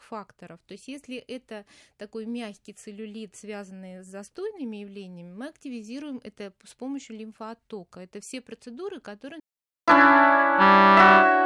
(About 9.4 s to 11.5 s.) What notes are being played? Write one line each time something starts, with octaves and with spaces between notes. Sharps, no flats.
C#4 D4 E4
G3
F#4 E5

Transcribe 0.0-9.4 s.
факторов. То есть если это такой мягкий целлюлит, связанный с застойными явлениями, мы активизируем это с помощью лимфооттока. Это все процедуры, которые